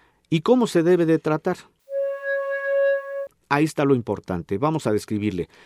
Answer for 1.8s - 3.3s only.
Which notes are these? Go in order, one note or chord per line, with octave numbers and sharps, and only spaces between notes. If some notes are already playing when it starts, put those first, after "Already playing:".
C#5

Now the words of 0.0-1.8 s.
¿Y cómo se debe de tratar?